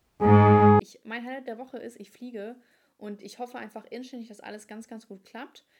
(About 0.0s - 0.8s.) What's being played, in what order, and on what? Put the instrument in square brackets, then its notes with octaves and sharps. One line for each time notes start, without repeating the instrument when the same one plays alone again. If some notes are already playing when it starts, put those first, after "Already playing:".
[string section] G#2 [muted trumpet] G#4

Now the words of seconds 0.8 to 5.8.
Ich, mein Highlight der Woche ist, ich fliege und ich hoffe einfach inständig, dass alles ganz, ganz gut klappt.